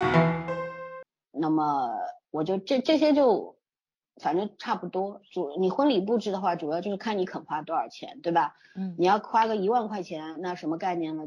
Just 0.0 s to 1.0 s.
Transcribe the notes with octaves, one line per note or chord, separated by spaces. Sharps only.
D#2 B2 F#4
E3 C7
C5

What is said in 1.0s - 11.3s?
那么我就这这些就反正差不多，主你婚礼布置的话，主要就是看你肯花多少钱，对吧？嗯你要花个一万块钱，那什么概念呢？